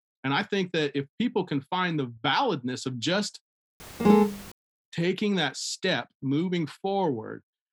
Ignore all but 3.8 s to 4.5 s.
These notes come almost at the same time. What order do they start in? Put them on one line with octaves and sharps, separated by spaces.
A#3 G#3 A4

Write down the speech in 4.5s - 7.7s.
taking that step, moving forward,